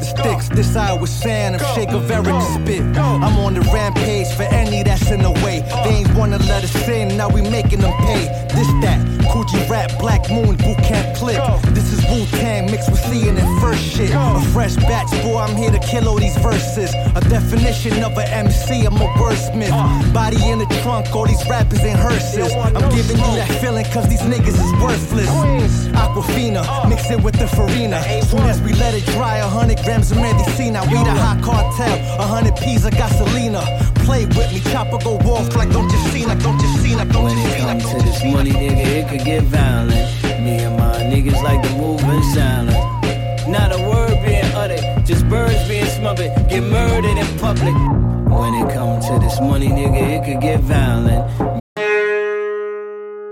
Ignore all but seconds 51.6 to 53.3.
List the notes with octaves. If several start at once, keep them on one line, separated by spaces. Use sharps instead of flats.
G#3